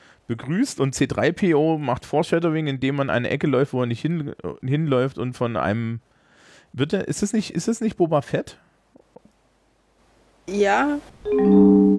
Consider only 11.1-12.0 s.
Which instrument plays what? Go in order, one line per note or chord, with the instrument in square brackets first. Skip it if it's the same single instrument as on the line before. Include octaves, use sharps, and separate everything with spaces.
[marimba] G#4
C4
G3
D4
G#4